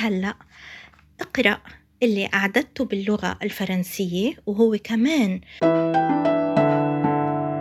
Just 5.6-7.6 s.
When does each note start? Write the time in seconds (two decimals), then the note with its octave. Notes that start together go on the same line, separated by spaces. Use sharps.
5.61 E3 E5
5.94 G5
6.09 D4
6.25 E5
6.56 D3 E5
7.04 D3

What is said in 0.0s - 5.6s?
هلأ أقرأ اللي أعددته باللغة الفرنسية وهو كمان